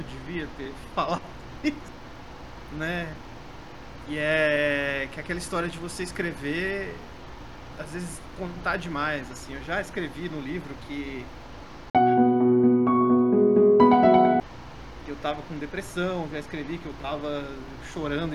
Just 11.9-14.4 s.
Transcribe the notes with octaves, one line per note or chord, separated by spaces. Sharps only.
B2 F#5
B3
B2
B3
B2 C#6
B3
G#3
G#3
B3 B5
F#5
F#3 E5
F#5
F#5